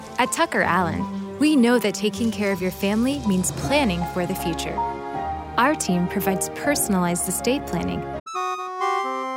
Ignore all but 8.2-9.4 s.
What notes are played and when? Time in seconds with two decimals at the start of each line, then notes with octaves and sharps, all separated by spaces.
8.27 E6
8.35 F#4 D#6
8.58 F#4
8.81 G4 C6
9.04 C4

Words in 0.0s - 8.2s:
At Tucker Allen, we know that taking care of your family means planning for the future. Our team provides personalized estate planning